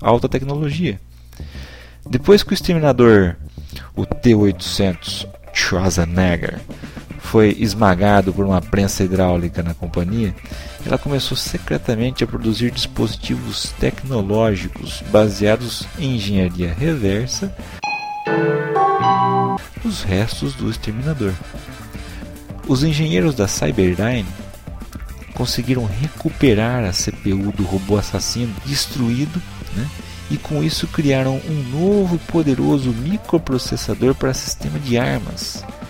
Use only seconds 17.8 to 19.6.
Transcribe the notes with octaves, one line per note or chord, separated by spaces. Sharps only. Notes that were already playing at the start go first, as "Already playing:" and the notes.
G#5
D3 E3 A4
G4 C#6
B1 B5